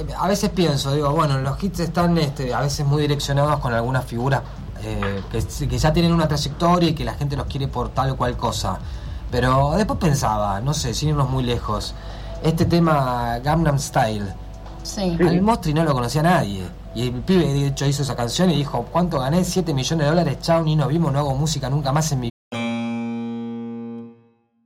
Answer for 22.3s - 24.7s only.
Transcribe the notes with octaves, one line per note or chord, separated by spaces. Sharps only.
A#2 D6